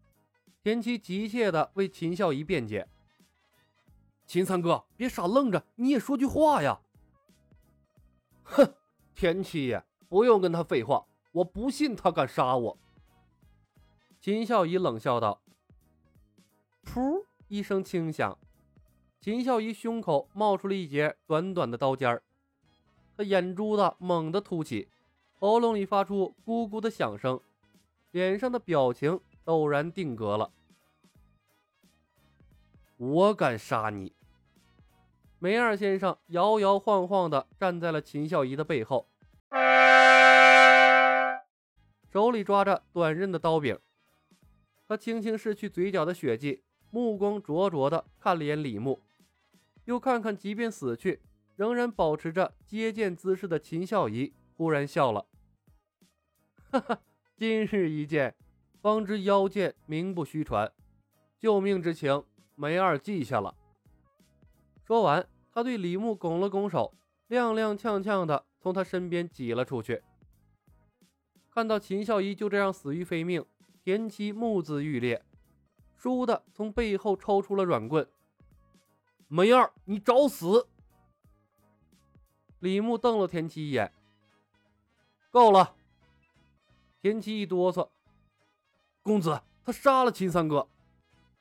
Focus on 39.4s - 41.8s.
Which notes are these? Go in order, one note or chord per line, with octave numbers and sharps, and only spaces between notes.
C4 D5 E5 F#5 G5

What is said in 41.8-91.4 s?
手里抓着短刃的刀柄。他轻轻拭去嘴角的血迹，目光灼灼地看了眼李牧，又看看即便死去。仍然保持着接见姿势的秦孝仪忽然笑了：“哈哈，今日一见，方知妖剑名不虚传，救命之情，梅二记下了。”说完，他对李牧拱了拱手，踉踉跄跄的从他身边挤了出去。看到秦孝仪就这样死于非命，田七目眦欲裂，倏地从背后抽出了软棍。梅二，你找死！李牧瞪了田七一眼。够了！田七一哆嗦。公子，他杀了秦三哥。